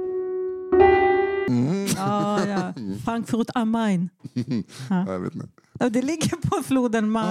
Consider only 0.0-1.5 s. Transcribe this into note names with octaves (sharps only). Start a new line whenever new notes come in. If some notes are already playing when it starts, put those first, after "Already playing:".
Already playing: F#4
F#4
G4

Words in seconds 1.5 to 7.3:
Ja, ja. Frankfurt am Main. Ja, jag vet inte. Det ligger på floden Main.